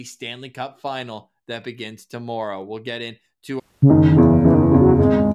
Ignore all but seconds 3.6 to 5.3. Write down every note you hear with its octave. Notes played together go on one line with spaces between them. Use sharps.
C#3
F#1 D#3
D#3
E2 C#3 E3
F#1 E3
D#3
E3
E2 C#3
F#3
G#1 G#3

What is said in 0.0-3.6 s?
Stanley Cup final that begins tomorrow. We'll get into